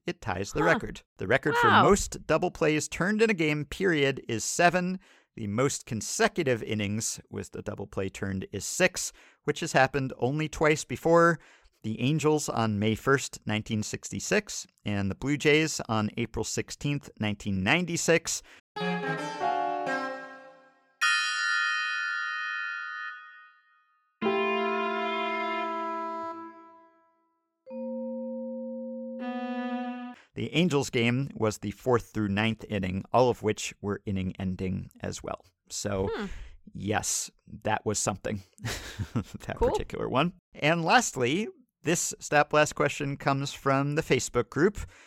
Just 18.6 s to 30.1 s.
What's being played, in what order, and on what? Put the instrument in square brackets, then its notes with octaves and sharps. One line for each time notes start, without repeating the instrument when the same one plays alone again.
[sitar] F3 G#4
D#3 C4
D4 A4
[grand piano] F#4 F5 G#5
[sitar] C4 C5
[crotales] D#6 F6 F#6 A6 A#6 D#7
[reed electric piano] A3 G4 [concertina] E4 [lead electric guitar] F4
[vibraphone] A#3 C5
[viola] B3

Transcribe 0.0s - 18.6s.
It ties the huh. record. The record wow. for most double plays turned in a game, period, is seven. The most consecutive innings with the double play turned is six, which has happened only twice before the Angels on May 1st, 1966, and the Blue Jays on April 16th, 1996.